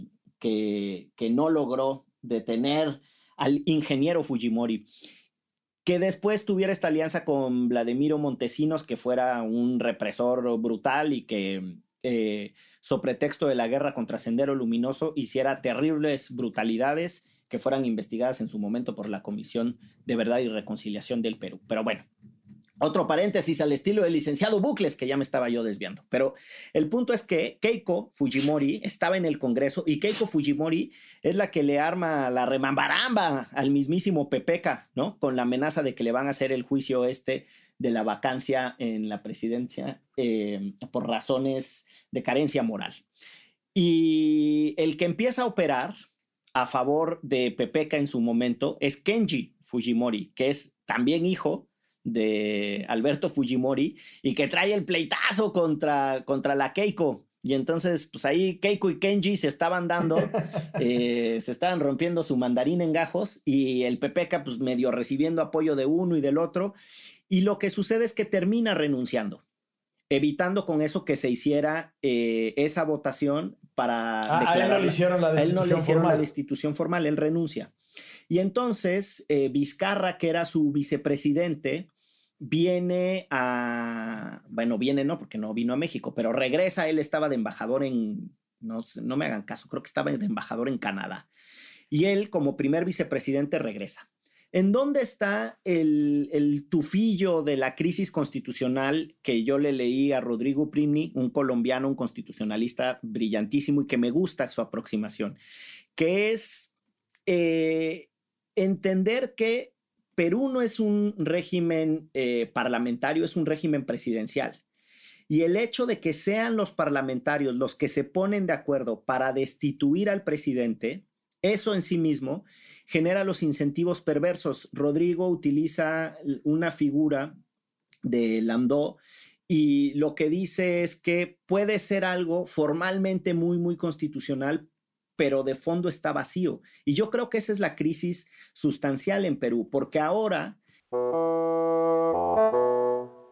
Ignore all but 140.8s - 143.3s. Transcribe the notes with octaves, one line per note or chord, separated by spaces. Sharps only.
B2
E3
F2
A3
B2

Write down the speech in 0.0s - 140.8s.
que, no logró detener al ingeniero Fujimori que después tuviera esta alianza con Vladimiro Montesinos, que fuera un represor brutal y que, eh, sobre pretexto de la guerra contra Sendero Luminoso, hiciera terribles brutalidades que fueran investigadas en su momento por la Comisión de Verdad y Reconciliación del Perú. Pero bueno, otro paréntesis al estilo del licenciado Bucles, que ya me estaba yo desviando. Pero el punto es que Keiko Fujimori estaba en el Congreso y Keiko Fujimori es la que le arma la remambaramba al mismísimo Pepeca, ¿no? Con la amenaza de que le van a hacer el juicio este de la vacancia en la presidencia eh, por razones de carencia moral. Y el que empieza a operar a favor de Pepeca en su momento es Kenji Fujimori, que es también hijo de Alberto Fujimori y que trae el pleitazo contra, contra la Keiko. Y entonces, pues ahí Keiko y Kenji se estaban dando, eh, se estaban rompiendo su mandarín en gajos y el Pepeca, pues medio recibiendo apoyo de uno y del otro. Y lo que sucede es que termina renunciando, evitando con eso que se hiciera eh, esa votación para. Ah, él no le hicieron la destitución la destitución formal, él renuncia. Y entonces eh, Vizcarra, que era su vicepresidente, viene a, bueno, viene no, porque no vino a México, pero regresa, él estaba de embajador en, no, no me hagan caso, creo que estaba de embajador en Canadá. Y él, como primer vicepresidente, regresa. ¿En dónde está el, el, tufillo de la crisis constitucional que yo le leí a Rodrigo Primni, un colombiano, un constitucionalista brillantísimo y que me gusta su aproximación? Que es eh, entender que Perú no es un régimen eh, parlamentario, es un régimen presidencial. Y el hecho de que sean los parlamentarios los que se ponen de acuerdo para destituir al presidente eso en sí mismo genera los incentivos perversos. Rodrigo utiliza una figura de Landó y lo que dice es que puede ser algo formalmente muy, muy constitucional, pero de fondo está vacío. Y yo creo que esa es la crisis sustancial en Perú, porque ahora